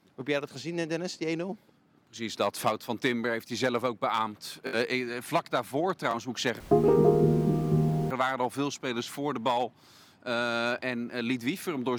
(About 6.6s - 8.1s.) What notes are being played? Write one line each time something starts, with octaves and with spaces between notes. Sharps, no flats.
D#2 F4 G#4
G#4
G4 A#4
D#3 G3
F4 G#4
D#2
D#3 G3
D#2